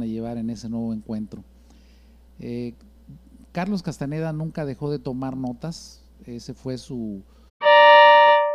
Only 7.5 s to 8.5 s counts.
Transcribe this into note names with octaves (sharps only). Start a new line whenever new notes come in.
D5 A#5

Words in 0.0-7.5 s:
a llevar en ese nuevo encuentro. Eh, Carlos Castaneda nunca dejó de tomar notas, ese fue su,